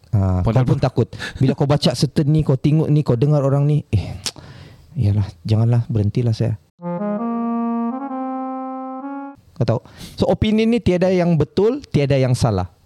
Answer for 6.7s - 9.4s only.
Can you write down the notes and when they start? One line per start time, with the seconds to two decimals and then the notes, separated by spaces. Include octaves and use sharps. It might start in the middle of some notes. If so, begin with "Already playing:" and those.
6.81 F3
6.99 G#3
7.18 A#3
7.91 C4
8.00 C#4
8.09 C4
9.02 C#4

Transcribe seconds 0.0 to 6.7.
Ha, kau Padahal- pun takut. Bila kau baca certain ni, kau tengok ni, kau dengar orang ni, eh iyalah, janganlah berhentilah saya.